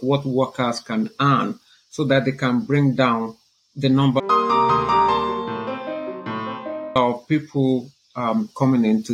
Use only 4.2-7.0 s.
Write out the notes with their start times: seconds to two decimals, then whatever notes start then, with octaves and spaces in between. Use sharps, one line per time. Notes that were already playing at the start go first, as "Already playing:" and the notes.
Already playing: G3
4.29 A#3 C6 D#6
4.49 C3 A#5 D6
4.69 D2 C6 D#6
4.89 G3 A#5 D6
5.08 A#3 A5 C6
5.28 F#3
5.47 A2
5.67 C4
5.87 D#4
6.07 F#3
6.26 A2
6.46 C4
6.66 D#4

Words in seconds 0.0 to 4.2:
what workers can earn so that they can bring down the number